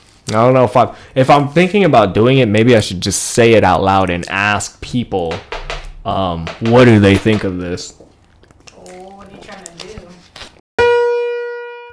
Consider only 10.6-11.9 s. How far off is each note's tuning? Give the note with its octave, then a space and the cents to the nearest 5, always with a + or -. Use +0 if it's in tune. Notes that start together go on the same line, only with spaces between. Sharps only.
A#4 +45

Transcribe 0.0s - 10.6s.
I don't know if I'm if I'm thinking about doing it. Maybe I should just say it out loud and ask people, um, what do they think of this? oh, what are you trying to do?